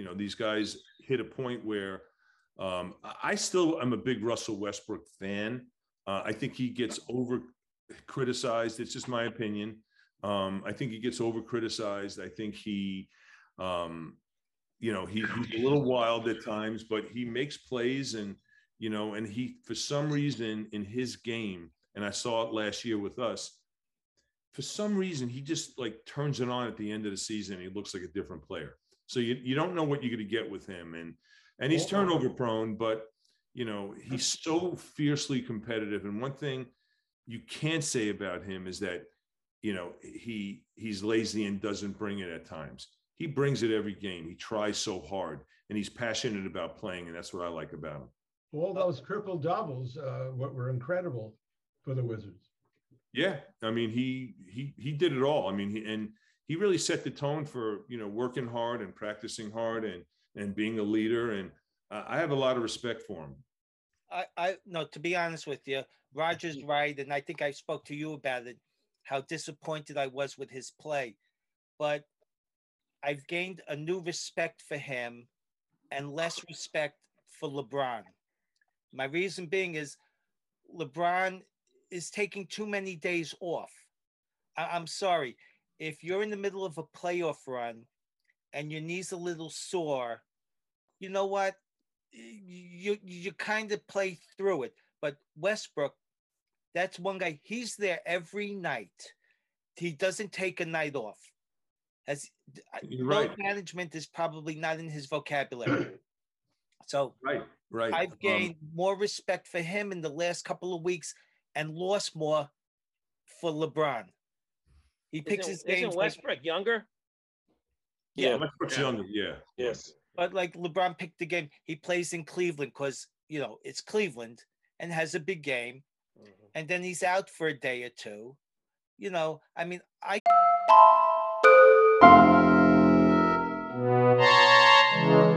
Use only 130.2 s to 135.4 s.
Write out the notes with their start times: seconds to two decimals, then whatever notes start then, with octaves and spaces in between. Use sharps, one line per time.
130.26 F5 E6
130.68 E5 A5 B5 C6
131.43 A4 C5 D#6 F#6 D7
132.01 F1 A#4 E5 F5 C6
133.71 B2 B3
134.18 C#5 A5 A#5 C6
134.92 C#3 E3 G#3